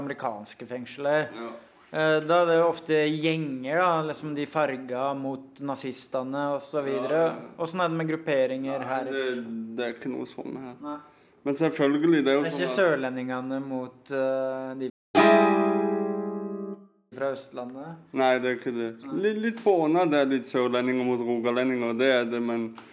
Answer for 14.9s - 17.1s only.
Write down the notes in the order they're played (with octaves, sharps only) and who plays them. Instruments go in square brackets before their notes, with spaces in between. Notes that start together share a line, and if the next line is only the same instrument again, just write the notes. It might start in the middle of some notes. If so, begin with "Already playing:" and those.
[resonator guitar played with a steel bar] G3 G#3 E4 G4 G#4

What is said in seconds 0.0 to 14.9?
amerikanske fengsler. Ja. Eh, Da er det jo ofte gjenger, da, liksom de farga mot nazistene osv. Åssen er det med grupperinger Nei, her? det, det er ikke noe sånn her. Nei. Men selvfølgelig, det er jo sånn Det er sånn ikke at- sørlendingene mot uh, de